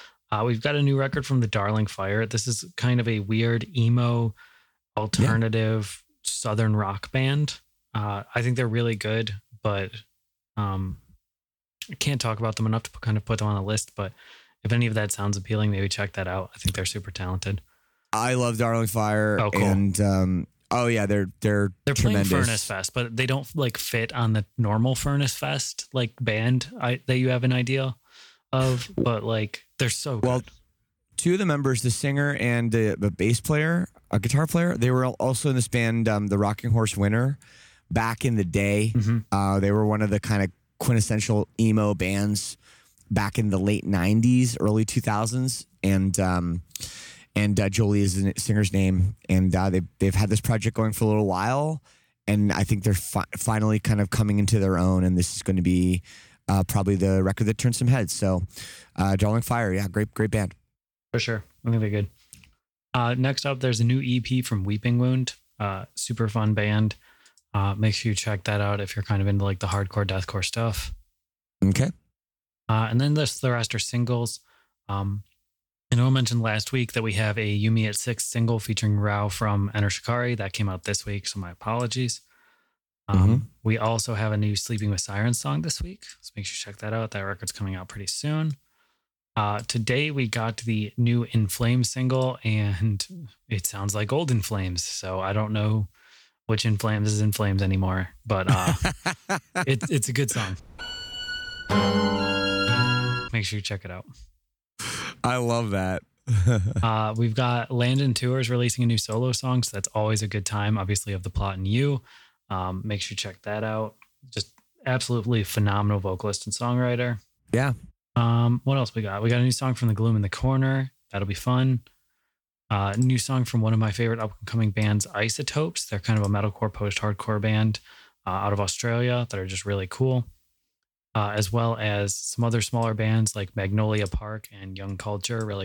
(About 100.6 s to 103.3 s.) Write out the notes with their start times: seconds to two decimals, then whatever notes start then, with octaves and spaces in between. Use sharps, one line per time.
100.80 F#6
101.70 G2 G#3 C4 C6 F#6
102.17 F6 G#6
102.68 B2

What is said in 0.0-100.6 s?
Uh, we've got a new record from the Darling Fire. This is kind of a weird emo alternative yeah. southern rock band. Uh, I think they're really good, but um, can't talk about them enough to kind of put them on a list. But if any of that sounds appealing, maybe check that out. I think they're super talented. I love Darling Fire. Oh, cool. And um, oh yeah, they're they're they're tremendous. playing Furnace Fest, but they don't like fit on the normal Furnace Fest like band I, that you have an idea of. But like they're so well. Good. Two of the members, the singer and the, the bass player, a guitar player, they were also in this band, um, the Rocking Horse Winner, back in the day. Mm-hmm. Uh, they were one of the kind of quintessential emo bands back in the late '90s, early 2000s, and um, and uh, Jolie is the singer's name, and uh, they they've had this project going for a little while, and I think they're fi- finally kind of coming into their own, and this is going to be uh, probably the record that turns some heads. So, uh, Fire, yeah, great great band for sure. I think they're good. Uh, next up, there's a new EP from Weeping Wound, uh, super fun band. Uh, make sure you check that out if you're kind of into like the hardcore deathcore stuff. Okay. Uh, and then this, the rest are singles. Um, I know I mentioned last week that we have a You Me at Six single featuring Rou from Enter Shikari. That came out this week, so my apologies. Um, Mhm. We also have a new Sleeping with Sirens song this week, so make sure you check that out. That record's coming out pretty soon. Uh, today we got the new In Flames single, and it sounds like old In Flames. So I don't know which In Flames is In Flames anymore, but uh, it, it's a good song.